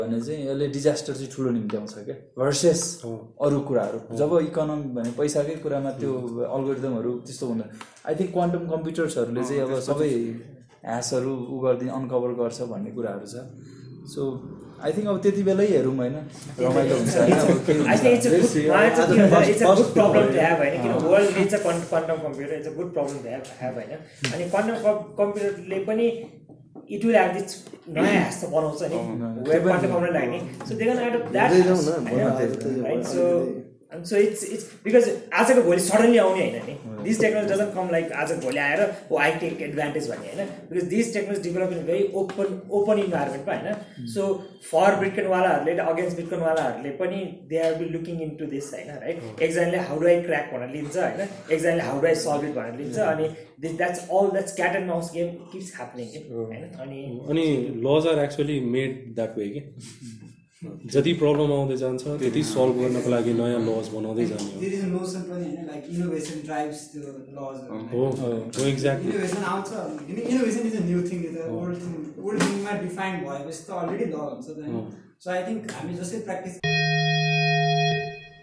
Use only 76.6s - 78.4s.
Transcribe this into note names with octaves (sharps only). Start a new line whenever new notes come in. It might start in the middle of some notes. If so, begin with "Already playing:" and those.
D#3 G#4 F5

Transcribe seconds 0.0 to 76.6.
भने चाहिँ यसले डिजास्टर चाहिँ ठुलो निम्त्याउँछ क्या भर्सेस oh. अरू कुराहरू oh. जब इकोनोमी भने पैसाकै कुरामा त्यो अल्गोरिदमहरू hmm. त्यस्तो हुँदैन आई थिङ्क क्वान्टम कम्प्युटर्सहरूले चाहिँ अब सबै ह्यासहरू उ गरिदिने अनकभर गर्छ भन्ने कुराहरू छ सो आई थिङ्क अब त्यति बेलै हेरौँ होइन रमाइलो हुन्छ अनि कम्प्युटरले uh-huh. पनि इट विल हेभ दिस नयाँ बनाउँछ नि web so they out of that so so it's it's because आजको भोलि सडनली आउने होइन नि this technology doesn't come like आजको भोलि आएर ओ आई टेक एडभान्टेज भन्ने होइन because this technology develop in very open open इन्भाइरोमेन्टमा होइन सो फर बिटकनवालाहरूले अगेन्स्ट बिटकनवालाहरूले पनि they are be looking in to this होइन राइट एकजनाले हाउ डु आई क्र्याक भनेर लिन्छ होइन एकजनाले how do I solve it भनेर लिन्छ hmm. अनि this that's all that's cat and mouse game keeps happening होइन अनि अनि laws are actually made that way कि जति प्रब्लम आउँदै जान्छ त्यति सल्भ गर्नको लागि नयाँ लज बनाउँदै जाने हो हो एक्ज्याक्टली सो आई थिङ्क हामी जस्तै प्र्याक्टिस